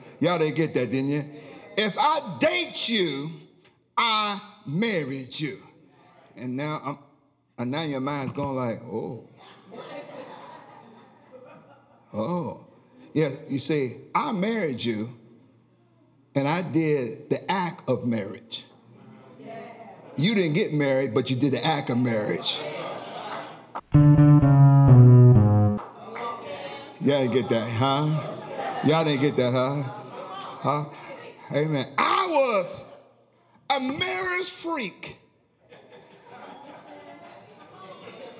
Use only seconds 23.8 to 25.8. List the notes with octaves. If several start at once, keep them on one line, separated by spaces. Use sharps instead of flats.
D3
D3
C#3
B2
G#2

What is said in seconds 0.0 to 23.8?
Y'all didn't get that, didn't you? If I date you, I married you. And now I'm and now your mind's going like, oh. Oh. Yes, you see, I married you and I did the act of marriage. You didn't get married, but you did the act of marriage.